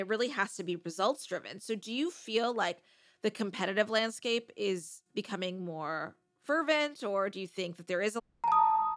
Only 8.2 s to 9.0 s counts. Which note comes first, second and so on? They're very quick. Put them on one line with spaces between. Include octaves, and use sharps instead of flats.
A#5 A5 D#6